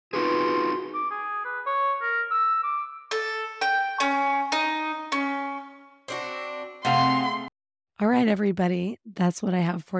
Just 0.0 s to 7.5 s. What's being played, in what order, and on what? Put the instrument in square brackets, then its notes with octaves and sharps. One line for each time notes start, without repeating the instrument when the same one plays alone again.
[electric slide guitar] D#4 F#4 G#4 [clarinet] F4 [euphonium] B4
[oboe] D6
G#4
B4
C#5
A#4
E6
D6
[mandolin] A4
G5
C#4
D#4
C#4
[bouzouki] C4 D4 F#4
[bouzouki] C3 C4 G#4 [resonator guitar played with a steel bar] A3 F5 [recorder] F#5 [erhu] C6